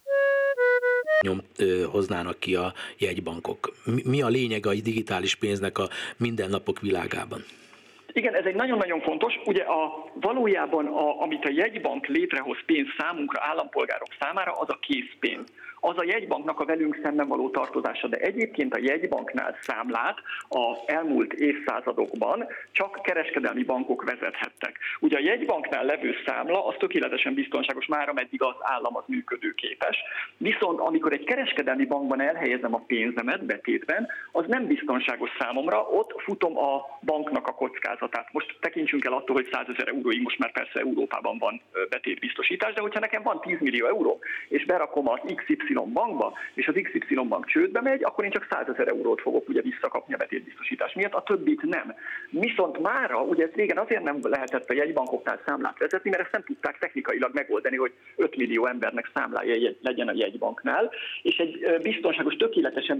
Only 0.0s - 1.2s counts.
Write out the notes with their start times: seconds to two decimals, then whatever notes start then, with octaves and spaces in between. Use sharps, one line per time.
0.07 C#5
0.57 B4
0.81 B4
1.06 D#5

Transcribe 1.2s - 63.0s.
nyom, hoznának ki a jegybankok? Mi a lényeg a digitális pénznek a mindennapok világában? Igen, ez egy nagyon-nagyon fontos. Ugye a, valójában, a, amit a jegybank létrehoz pénz számunkra, állampolgárok számára, az a készpénz. Az a jegybanknak a velünk szemben való tartozása, de egyébként a jegybanknál számlát a elmúlt évszázadokban csak kereskedelmi bankok vezethettek. Ugye a jegybanknál levő számla az tökéletesen biztonságos már, ameddig az állam az működőképes. Viszont amikor egy kereskedelmi bankban elhelyezem a pénzemet betétben, az nem biztonságos számomra, ott futom a banknak a kockázatát. Most tekintsünk el attól, hogy 100 ezer euróig most már persze Európában van betétbiztosítás, de hogyha nekem van 10 millió euró, és berakom az XY bankba, és az XY bank csődbe megy, akkor én csak 100 ezer eurót fogok ugye visszakapni a betétbiztosítás miatt, a többit nem. Viszont mára, ugye ezt régen azért nem lehetett a jegybankoknál számlát vezetni, mert ezt nem tudták technikailag megoldani, hogy 5 millió embernek számlája legyen a jegybanknál, és egy biztonságos, tökéletesen